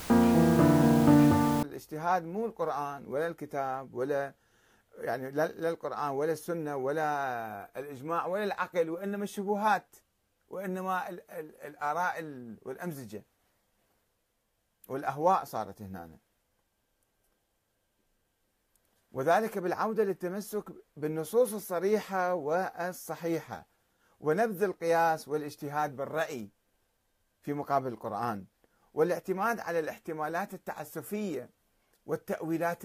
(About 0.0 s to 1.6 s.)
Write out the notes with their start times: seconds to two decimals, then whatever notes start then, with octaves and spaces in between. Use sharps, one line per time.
0.10 F2 A#3
0.34 E3
0.59 D3 E4
0.83 A#3
1.07 D3 D4
1.31 D3 D4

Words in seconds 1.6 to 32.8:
الاجتهاد مو القرآن ولا الكتاب ولا يعني لا القرآن ولا السنة ولا الإجماع ولا العقل وإنما الشبهات وإنما الآراء والأمزجة والأهواء صارت هنا. وذلك بالعودة للتمسك بالنصوص الصريحة والصحيحة ونبذ القياس والاجتهاد بالرأي في مقابل القرآن والاعتماد على الاحتمالات التعسفية والتأويلات